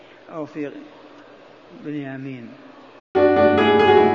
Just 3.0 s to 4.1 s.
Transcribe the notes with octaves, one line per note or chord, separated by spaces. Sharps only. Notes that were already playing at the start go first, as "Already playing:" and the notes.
D4 F#4
D4 F#4
E4 G#4
G#4
F#4
E4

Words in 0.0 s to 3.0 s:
أو في بنيامين.